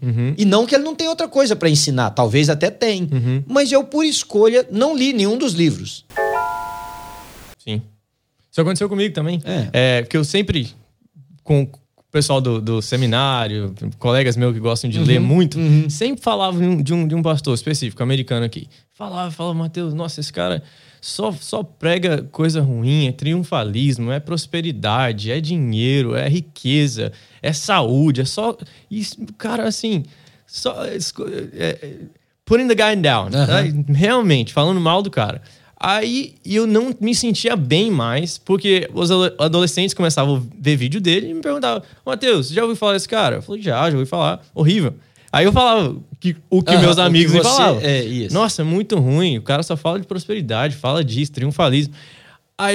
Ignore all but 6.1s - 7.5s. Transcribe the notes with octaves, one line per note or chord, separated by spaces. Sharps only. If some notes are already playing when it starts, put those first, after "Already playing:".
G4 A4 C#5 E5 G#5 A6
F5 A5 B5 F6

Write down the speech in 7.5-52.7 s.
Sim. Isso aconteceu comigo também. É. é que eu sempre, com o pessoal do, do seminário, colegas meus que gostam de uhum. ler muito, uhum. sempre falavam de um, de um pastor específico, americano aqui. Falava, falava, Mateus, nossa, esse cara só, só prega coisa ruim, é triunfalismo, é prosperidade, é dinheiro, é riqueza, é saúde, é só. Cara, assim, só. É, é, putting the guy down. Uhum. Tá? Realmente, falando mal do cara. Aí eu não me sentia bem mais, porque os adolescentes começavam a ver vídeo dele e me perguntavam: Matheus, já ouviu falar desse cara? Eu falei: já, já ouvi falar. Horrível. Aí eu falava que, o que meus amigos que me falavam. É, isso. Nossa, é muito ruim. O cara só fala de prosperidade, fala disso, triunfalismo. Aí